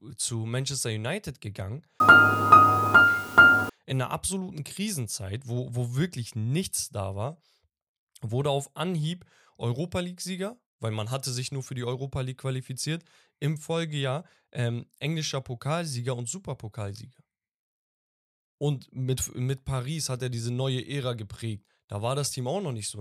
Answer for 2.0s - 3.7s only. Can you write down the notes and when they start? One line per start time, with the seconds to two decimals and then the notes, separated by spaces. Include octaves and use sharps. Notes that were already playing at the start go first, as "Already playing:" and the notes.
Already playing: D#6
2.09 F6
2.52 D#6
2.94 F6
3.38 F6